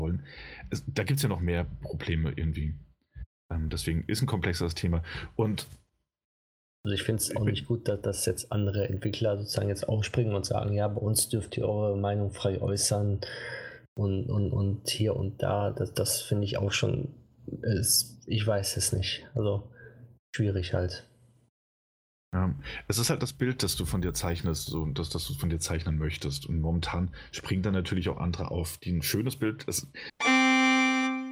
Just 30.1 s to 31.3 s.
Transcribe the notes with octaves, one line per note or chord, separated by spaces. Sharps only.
C4 D6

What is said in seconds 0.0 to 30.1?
wollen. Es, da gibt es ja noch mehr Probleme irgendwie. Ähm, deswegen ist ein komplexeres Thema. Und Also ich finde es auch nicht gut, dass, dass jetzt andere Entwickler sozusagen jetzt aufspringen und sagen, ja, bei uns dürft ihr eure Meinung frei äußern und, und, und hier und da. Das, das finde ich auch schon, ist, ich weiß es nicht. Also schwierig halt. Ja, es ist halt das Bild, das du von dir zeichnest so, und das, das du von dir zeichnen möchtest. Und momentan springen dann natürlich auch andere auf, die ein schönes Bild, das,